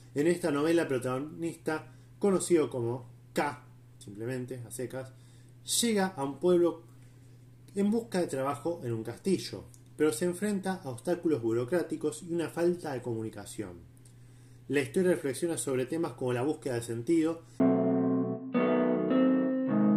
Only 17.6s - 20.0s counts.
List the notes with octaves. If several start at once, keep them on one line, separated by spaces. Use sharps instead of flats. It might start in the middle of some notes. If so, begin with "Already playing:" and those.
Already playing: B2 F#3 A3 C4
F#2 D#3 F#3 A3 B3
C4
C3 D#3 G#3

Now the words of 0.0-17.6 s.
en esta novela protagonista, conocido como K, simplemente, a secas, llega a un pueblo en busca de trabajo en un castillo, pero se enfrenta a obstáculos burocráticos y una falta de comunicación. La historia reflexiona sobre temas como la búsqueda de sentido,